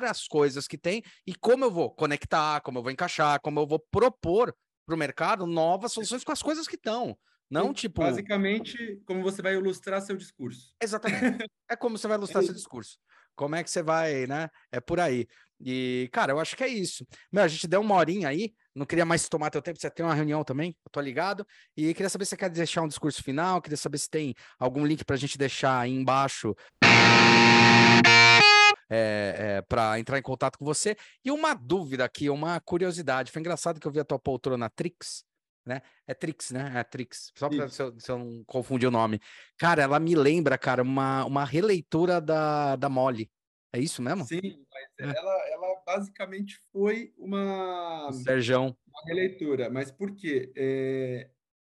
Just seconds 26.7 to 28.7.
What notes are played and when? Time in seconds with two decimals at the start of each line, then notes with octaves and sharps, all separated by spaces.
26.83 B1 A#2
28.05 F4 A#4
28.40 G#4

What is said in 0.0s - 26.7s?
as coisas que tem e como eu vou conectar, como eu vou encaixar, como eu vou propor para o mercado novas soluções com as coisas que estão. Não, tipo. Basicamente, como você vai ilustrar seu discurso. Exatamente. é como você vai ilustrar é seu discurso. Como é que você vai, né? É por aí. E, cara, eu acho que é isso. Meu, a gente deu uma horinha aí, não queria mais tomar teu tempo, você tem uma reunião também, eu tô ligado. E queria saber se você quer deixar um discurso final, queria saber se tem algum link para a gente deixar aí embaixo